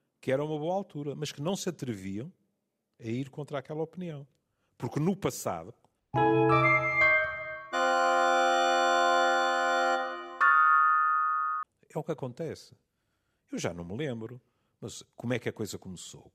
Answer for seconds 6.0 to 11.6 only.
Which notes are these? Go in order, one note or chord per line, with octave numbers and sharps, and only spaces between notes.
C3 E4 A4 G#5
D#5 D6 E6
C7
D#5 C#6 G6
C4 F4 D#5 D6 F#6
C#6 D#6 F6 F#6 A6